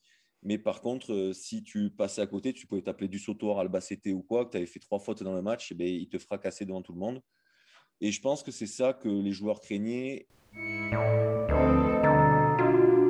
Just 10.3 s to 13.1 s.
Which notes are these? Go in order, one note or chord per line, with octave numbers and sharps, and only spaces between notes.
G#2 E4 C#7
A2 D5
D2 F3 A3 C4 A4 B4 D#5
B2 D3 G3 A#5 E6 A6
D4 F4 F#4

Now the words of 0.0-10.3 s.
mais par contre, si tu passais à côté, tu pouvais t'appeler du sautoir, Albacete ou quoi, que tu avais fait trois fautes dans le match, eh bien, il te fracasser devant tout le monde. Et je pense que c'est ça que les joueurs craignaient.